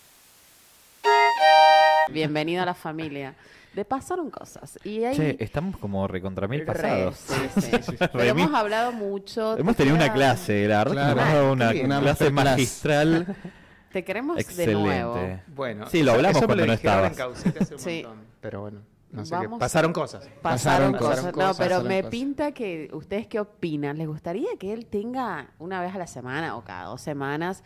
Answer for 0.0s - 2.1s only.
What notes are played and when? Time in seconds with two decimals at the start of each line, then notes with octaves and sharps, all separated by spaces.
1.04 G#4 F5 A#5
1.40 D#5 G5 A#5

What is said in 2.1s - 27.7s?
Bienvenido a la familia. De pasaron cosas. Y ahí Che, estamos como recontra mil Re, pasados. sí, sí. Pero Re hemos hablado mucho. Hemos te tenido una clase, la verdad Claro. ha dado una, clase Una masterclass. magistral. Te queremos de Excelente. nuevo. Bueno, Sí, lo hablamos cuando lo no en estabas. Caucete hace un Sí. montón, Pero bueno, no sé qué. Pasaron cosas. Pasaron, Pasaron cosas. cosas, No, pero pasaron me cosas. pinta que ustedes qué opinan. ¿Les gustaría que él tenga una vez a la semana o cada dos semanas